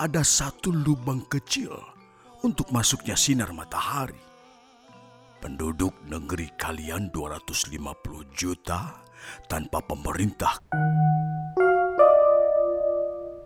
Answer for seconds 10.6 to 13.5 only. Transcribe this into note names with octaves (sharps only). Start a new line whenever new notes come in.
D#3 F#5
F#4 F5
F4 D5 D#5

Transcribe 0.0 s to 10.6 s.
ada satu lubang kecil untuk masuknya sinar matahari. Penduduk negeri kalian 250 juta tanpa pemerintah